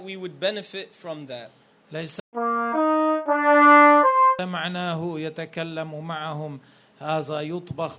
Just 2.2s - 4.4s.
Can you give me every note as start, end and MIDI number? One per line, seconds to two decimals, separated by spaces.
2.35 2.72 58
2.74 3.16 63
3.28 3.99 62
4.04 4.31 72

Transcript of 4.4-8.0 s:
معناه يتكلم معهم هذا يطبخ